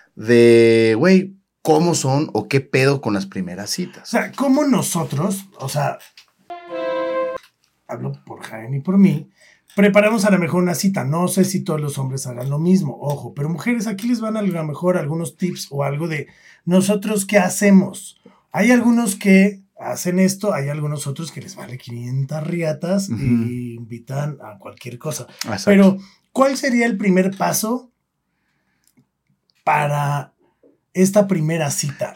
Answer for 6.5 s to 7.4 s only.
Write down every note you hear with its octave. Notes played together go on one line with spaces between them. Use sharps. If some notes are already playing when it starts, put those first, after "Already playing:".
Already playing: F4
E4 C5